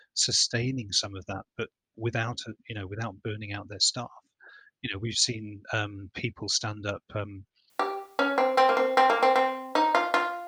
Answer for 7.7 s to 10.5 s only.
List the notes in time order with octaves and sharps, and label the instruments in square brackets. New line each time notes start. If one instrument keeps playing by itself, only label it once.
[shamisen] G4
C#4
C4
C4
A#3
C4
C4
A#3
C4
C4
D#4
F4
F4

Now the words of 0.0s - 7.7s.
sustaining some of that, but without a, you know without burning out their staff. You know we've seen um, people stand up um,